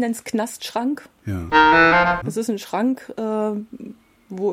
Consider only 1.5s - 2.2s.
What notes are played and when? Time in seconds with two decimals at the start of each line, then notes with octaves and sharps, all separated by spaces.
1.53 D#3
1.72 E3
1.92 F3
2.05 F3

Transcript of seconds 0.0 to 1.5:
nenne es Knastschrank. Ja.